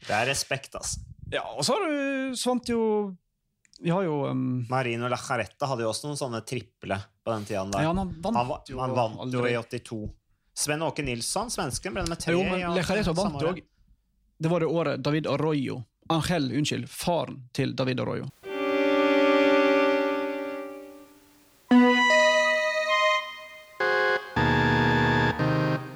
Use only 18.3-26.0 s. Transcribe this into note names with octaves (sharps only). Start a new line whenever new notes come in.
C#4 D4 G4
B3 B5
D#5
C6
F#4 G#4 C5
D#2 B2 A#3 G#4 A5
C3 D#3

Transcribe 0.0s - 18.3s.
Det er respekt, altså. Ja, og så har du jo Vi har jo um, Marino Lajaretta hadde jo også noen sånne triple på den tida. Ja, han vant han, han vant jo i 82. Sven Åke Nilsson, svensken, ble med tre. Jo, men Lajaretta vant jo òg. Det var det året David Arroyo Angel, unnskyld, faren til David Arroyo.